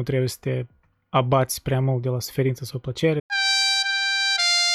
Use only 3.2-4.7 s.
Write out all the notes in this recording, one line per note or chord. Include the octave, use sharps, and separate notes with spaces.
G5
G5
F5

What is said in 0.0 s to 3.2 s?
trebuie să te abați prea mult de la suferință sau plăcere,